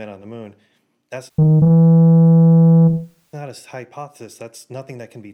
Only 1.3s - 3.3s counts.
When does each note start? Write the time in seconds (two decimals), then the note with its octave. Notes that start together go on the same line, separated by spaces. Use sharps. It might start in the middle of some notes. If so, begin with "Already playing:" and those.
1.38 D#3
1.62 E3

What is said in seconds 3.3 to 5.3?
not a hypothesis. That's nothing that can be